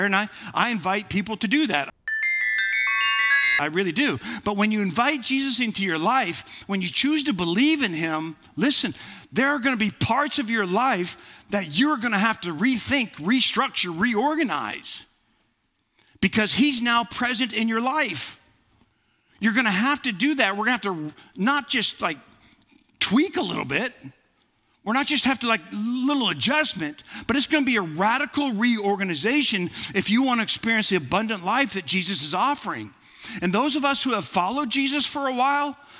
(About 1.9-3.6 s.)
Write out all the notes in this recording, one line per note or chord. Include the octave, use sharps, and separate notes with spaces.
A6
C7
B6
G6
C#7
C#6
F7
B6
G#6
C7